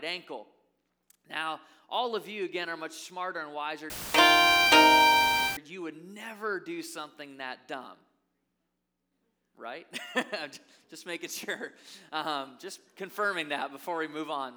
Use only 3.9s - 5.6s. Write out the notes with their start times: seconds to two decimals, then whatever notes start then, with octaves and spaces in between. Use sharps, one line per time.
4.14 D#3 F4 G5
4.72 C3 D#4 A#4